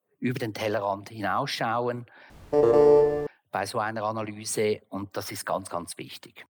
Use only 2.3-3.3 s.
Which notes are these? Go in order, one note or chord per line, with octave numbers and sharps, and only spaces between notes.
D3
A#2
D3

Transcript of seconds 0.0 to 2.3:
über den Tellerrand hinausschauen